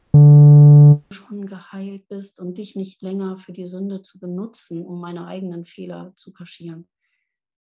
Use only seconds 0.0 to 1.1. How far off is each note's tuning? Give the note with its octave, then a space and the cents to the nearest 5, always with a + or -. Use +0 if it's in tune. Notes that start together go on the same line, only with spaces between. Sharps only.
D3 -5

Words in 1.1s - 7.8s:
schon geheilt bist und dich nicht länger für die Sünde zu benutzen, um meine eigenen Fehler zu kaschieren,